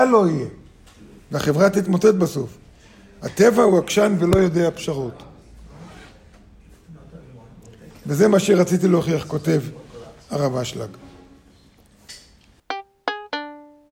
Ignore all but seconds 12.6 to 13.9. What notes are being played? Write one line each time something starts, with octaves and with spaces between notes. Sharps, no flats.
G4
G#4
D4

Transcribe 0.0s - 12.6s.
לא יהיה. והחברה תתמוטט בסוף. הטבע הוא עקשן ולא יודע פשרות. וזה מה שרציתי להוכיח, כותב הרב אשלג.